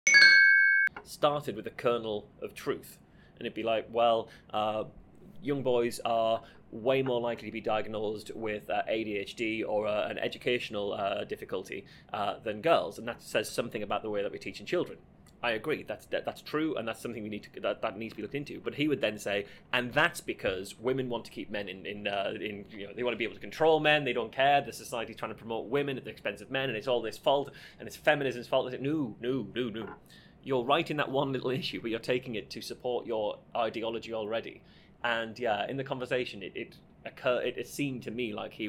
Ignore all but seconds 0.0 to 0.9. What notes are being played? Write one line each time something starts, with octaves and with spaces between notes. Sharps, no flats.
C#7
G#6
G6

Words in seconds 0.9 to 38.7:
started with a kernel of truth, and it'd be like, well. Uh, young boys are way more likely to be diagnosed with uh, ADHD or uh, an educational uh, difficulty uh, than girls, and that says something about the way that we're teaching children. I agree. That's that, that's true, and that's something we need to that, that needs to be looked into. But he would then say, and that's because women want to keep men in in uh, in you know they want to be able to control men. They don't care. The society's trying to promote women at the expense of men, and it's all this fault, and it's feminism's fault. I said, no, no, no, no. You're right in that one little issue, but you're taking it to support your ideology already. And yeah, in the conversation, it it, occur, it, it seemed to me like he